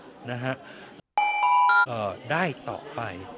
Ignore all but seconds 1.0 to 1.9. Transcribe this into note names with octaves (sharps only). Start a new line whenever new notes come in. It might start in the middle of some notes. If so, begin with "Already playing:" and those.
G#5
B5
F6